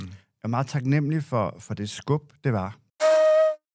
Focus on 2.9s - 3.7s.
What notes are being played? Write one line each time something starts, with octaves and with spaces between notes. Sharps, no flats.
D#5